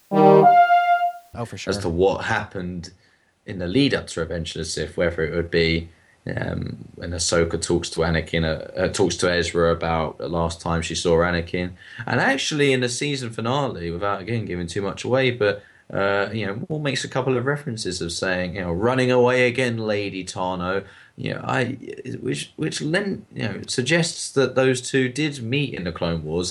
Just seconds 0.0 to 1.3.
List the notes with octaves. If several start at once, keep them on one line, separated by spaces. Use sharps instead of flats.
D#3 G3
F5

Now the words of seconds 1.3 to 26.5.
Oh, for sure. As to what happened in the lead up to Revenge of the Sith, whether it would be um, when Ahsoka talks to Anakin, uh, uh, talks to Ezra about the last time she saw Anakin, and actually in the season finale, without again giving too much away, but. Uh, you know, Maul makes a couple of references of saying, you know, running away again, Lady Tano. You know, I, which which lend, you know suggests that those two did meet in the Clone Wars,